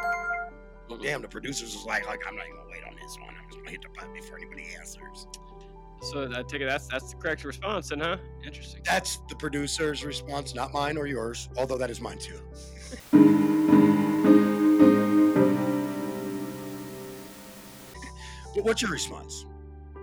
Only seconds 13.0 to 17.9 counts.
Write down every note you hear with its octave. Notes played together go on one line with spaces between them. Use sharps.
G2 D#3 G#3
G2 D#3 G#3
G#3 C4 D#4
G#3 C4 D#4
C3 G3 D4